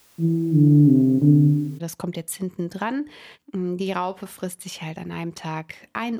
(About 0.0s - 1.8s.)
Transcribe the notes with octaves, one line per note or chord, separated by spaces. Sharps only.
E3
D3
C3
D3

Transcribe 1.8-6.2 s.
das kommt jetzt hinten dran. Die Raupe frisst sich halt an einem Tag ein